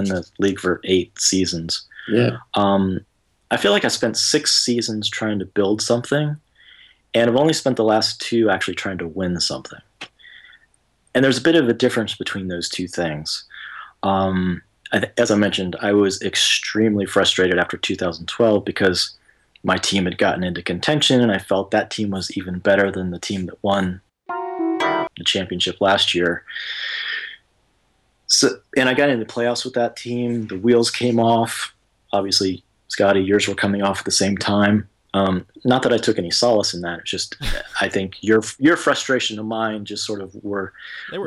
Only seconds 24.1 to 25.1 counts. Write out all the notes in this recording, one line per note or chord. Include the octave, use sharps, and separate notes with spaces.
F4 F#4 A#5
E4
D3 D#3 G3 E4 A#5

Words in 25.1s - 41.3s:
the championship last year. So, and I got into the playoffs with that team. The wheels came off. Obviously, Scotty, yours were coming off at the same time. Um, not that I took any solace in that. It's just I think your your frustration and mine just sort of were, were